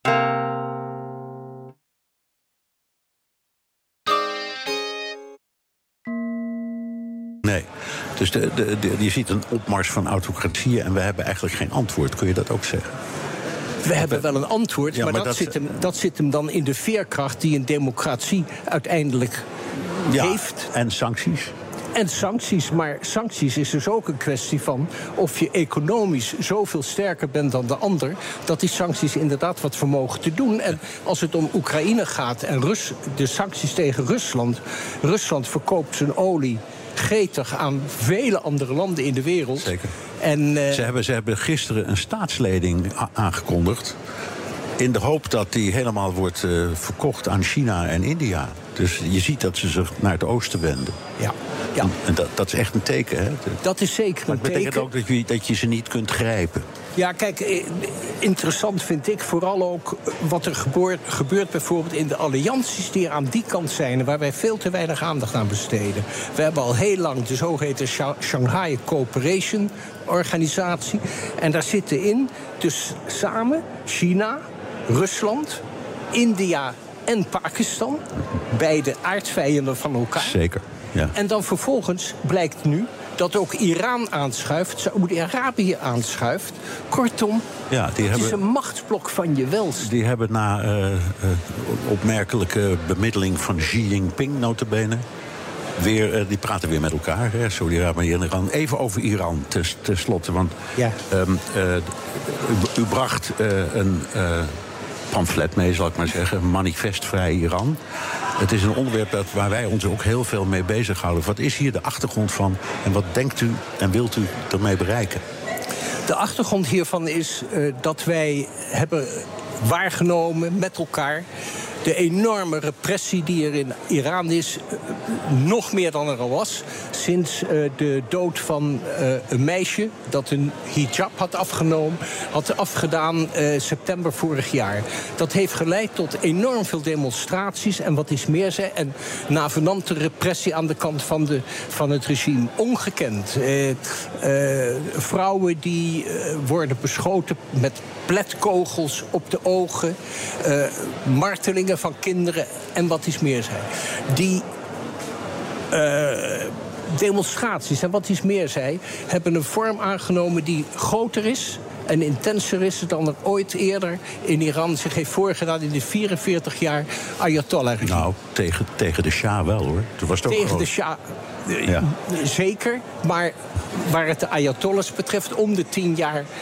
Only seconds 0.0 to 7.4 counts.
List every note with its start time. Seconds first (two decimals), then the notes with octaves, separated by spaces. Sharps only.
0.05 C3 A#3
4.07 G#2 C4 D5 F5 D6 D#6
4.66 C#4 G#4 C5 D#5
6.05 A#3 B6